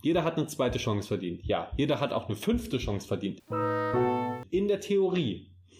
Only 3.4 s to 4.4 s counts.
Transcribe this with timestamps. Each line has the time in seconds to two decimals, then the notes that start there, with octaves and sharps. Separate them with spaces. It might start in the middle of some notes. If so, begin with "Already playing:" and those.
3.50 A2 D#4 B4 E6
3.93 B2 F#4 A4 F#5